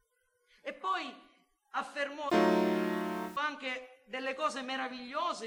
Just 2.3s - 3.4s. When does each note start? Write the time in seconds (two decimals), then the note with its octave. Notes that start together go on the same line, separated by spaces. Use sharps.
2.31 F#3 A3 D#4 F4